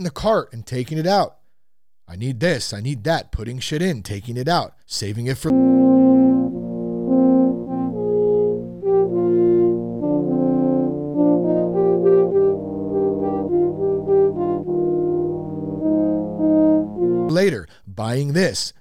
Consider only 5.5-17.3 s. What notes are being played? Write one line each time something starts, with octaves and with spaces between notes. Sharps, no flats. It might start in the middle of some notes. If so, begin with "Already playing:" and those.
Already playing: A#2 F3 C4
A#2 F3
C4
A#2 F3 C4
G#4
A#2 F3 G4
F4
F2 D3 F3 D4
C4
A#2 F3 D4
D#4
G4
G4
G2 D#3 G4
G4
G4
G2 D#3 F4
G4
G4
F4
G2 D#3 F4
G#2 F3 D#4
D#4
A#2 F3 F4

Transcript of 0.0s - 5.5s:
the cart and taking it out. I need this, I need that, putting shit in, taking it out, saving it for